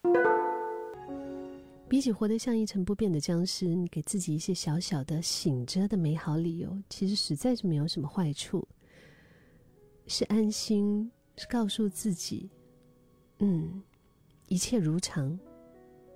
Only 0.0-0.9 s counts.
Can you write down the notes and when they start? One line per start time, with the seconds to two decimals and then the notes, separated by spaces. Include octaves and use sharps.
0.05 F4
0.15 B4
0.25 A4